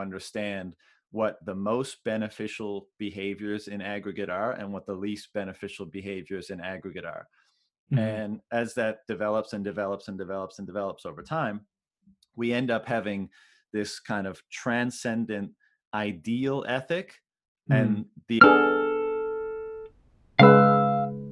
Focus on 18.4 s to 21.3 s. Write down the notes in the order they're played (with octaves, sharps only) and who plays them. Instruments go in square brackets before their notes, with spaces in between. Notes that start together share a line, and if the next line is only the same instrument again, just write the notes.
[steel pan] B3 D4 G#4 [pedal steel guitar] A4 F6
[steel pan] C#3 G#3 B4 [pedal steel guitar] F5 E6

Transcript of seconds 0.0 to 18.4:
understand what the most beneficial behaviors in aggregate are and what the least beneficial behaviors in aggregate are. Mm-hmm. And as that develops and develops and develops and develops over time, we end up having this kind of transcendent ideal ethic mm-hmm. and the